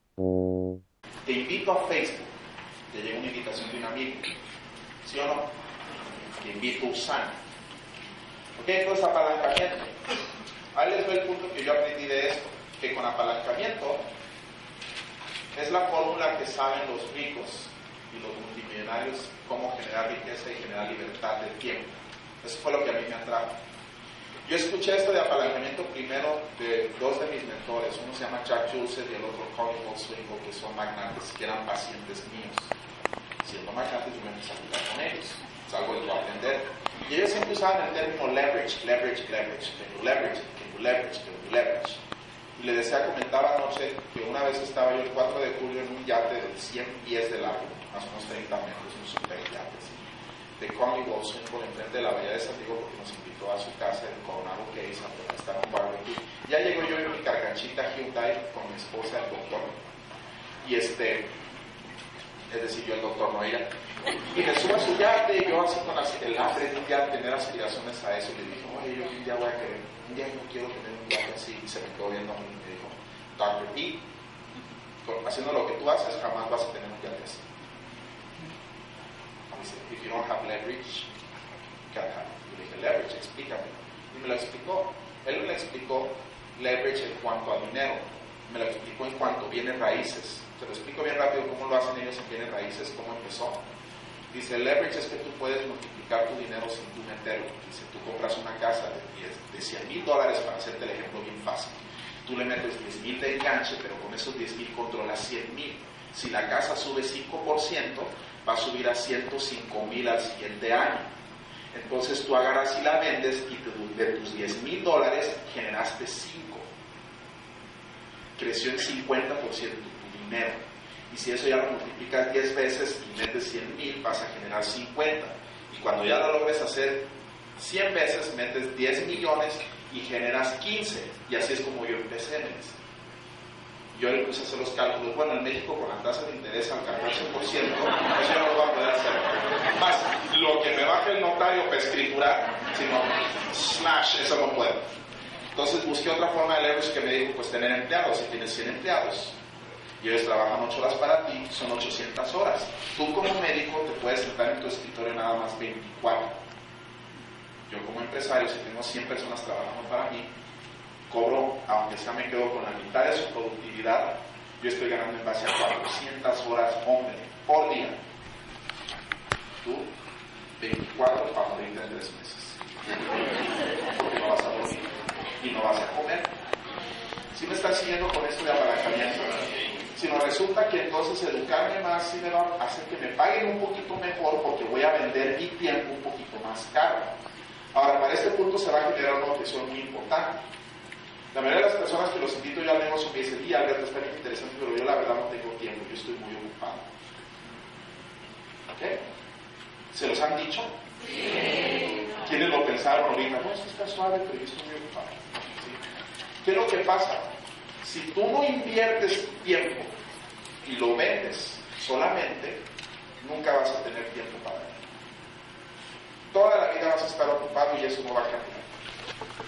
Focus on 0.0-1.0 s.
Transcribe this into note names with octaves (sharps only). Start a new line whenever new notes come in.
F#2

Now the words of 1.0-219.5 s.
Te invito a Facebook, te llega una invitación de un amigo, ¿sí o no? Te invito a Usana. ¿Ok? Entonces apalancamiento. Ahí les doy el punto que yo aprendí de esto, que con apalancamiento es la fórmula que saben los ricos y los multimillonarios cómo generar riqueza y generar libertad del tiempo. Eso fue lo que a mí me atrajo. Yo escuché esto de apalancamiento primero de dos de mis mentores, uno se llama Jack Joseph y el otro Connie Swingle, que son magnates, que eran pacientes míos. Siendo magnates, yo me empecé a con ellos, es algo que yo aprender. Y ellos siempre usaban el término leverage, leverage, leverage, que leverage, que leverage, que leverage. Y le decía, comentaba anoche que una vez estaba yo el 4 de julio en un yate de 100 pies de largo, más o menos 30 metros, un super yate, de Connie Wilson por enfrente de la Bahía de San Diego porque nos invitó a su casa en Coronado Case a estar un barbecue. Ya llego yo en mi carganchita Hyundai con mi esposa, el doctor. Y este, es decir, yo el doctor, no ella. Y me subo a su yate y yo así con el hambre de un día tener aspiraciones a eso. Y le dije, oye, yo un día voy a querer, un día yo quiero tener un yate así. Y se me quedó viendo a mí y me dijo, Dr. P, haciendo lo que tú haces, jamás vas a tener un yate así. If you don't have leverage, you can't have. Yo le dije, leverage, explícame. Y me lo explicó. Él me lo explicó leverage en cuanto a dinero. Me lo explicó en cuanto a bienes raíces. Se lo explico bien rápido cómo lo hacen ellos en bienes raíces, cómo empezó. Dice, leverage es que tú puedes multiplicar tu dinero sin tú meterlo. Dice, tú compras una casa de, 10, de 100 mil dólares, para hacerte el ejemplo bien fácil. Tú le metes 10 mil de enganche, pero con esos 10 mil controlas 100 mil. Si la casa sube 5%, va a subir a 105 mil al siguiente año. Entonces tú agarras y la vendes y de tus 10 mil dólares generaste 5. Creció en 50% dinero. Y si eso ya lo multiplicas 10 veces y metes 100 mil, vas a generar 50. Y cuando ya lo logres hacer 100 veces, metes 10 millones y generas 15. Y así es como yo empecé, yo le puse a hacer los cálculos. Bueno, en México con la tasa de interés al 14%, eso no lo va a poder hacer. Más, lo que me baje el notario para escriturar, sino slash, eso no puedo. Entonces busqué otra forma de leverage que me dijo, pues tener empleados. Si tienes 100 empleados y ellos trabajan 8 horas para ti, son 800 horas. Tú como médico te puedes sentar en tu escritorio nada más 24. Yo como empresario, si tengo 100 personas trabajando para mí, cobro, aunque sea me quedo con la mitad de su productividad, yo estoy ganando en base a 400 horas hombre por día. Tú, 24 para morir en tres meses. Porque no vas a dormir y no vas a comer. Si me estás siguiendo con esto de apalancamiento, sino resulta que entonces educarme más sí me va a hacer que me paguen un poquito mejor porque voy a vender mi tiempo un poquito más caro. Ahora, para este punto se va a generar una objeción muy importante. La mayoría de las personas que los invito yo al negocio me dicen, y Alberto, está bien interesante, pero yo la verdad no tengo tiempo, yo estoy muy ocupado. ¿Ok? ¿Se los han dicho? Sí. ¿Quiénes lo pensaron ahorita? No, eso está suave, pero yo estoy muy ocupado. ¿Qué es lo que pasa? Si tú no inviertes tiempo y lo vendes solamente, nunca vas a tener tiempo para él. Toda la vida vas a estar ocupado y eso no va a cambiar.